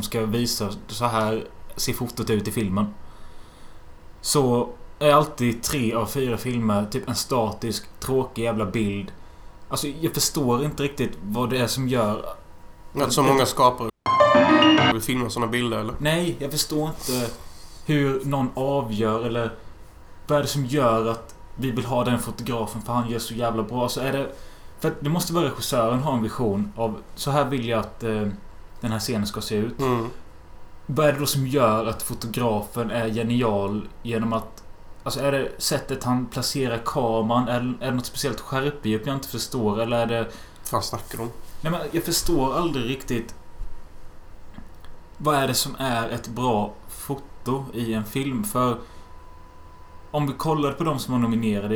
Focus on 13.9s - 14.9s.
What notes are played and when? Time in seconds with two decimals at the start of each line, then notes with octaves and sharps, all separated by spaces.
14.06 C6
14.20 D5
14.34 F2
14.49 D#4
14.62 F7
14.78 C2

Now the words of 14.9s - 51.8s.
vill filma sådana bilder eller? Nej, jag förstår inte hur någon avgör eller vad är det som gör att vi vill ha den fotografen för han gör så jävla bra. Så är det... För att det måste vara regissören har en vision av så här vill jag att eh, den här scenen ska se ut. Mm. Vad är det då som gör att fotografen är genial genom att... Alltså är det sättet han placerar kameran? Är, är det något speciellt skärpedjup jag inte förstår? Eller är det... Vad snackar de om? Nej men jag förstår aldrig riktigt Vad är det som är ett bra foto i en film? För Om vi kollade på de som var nominerade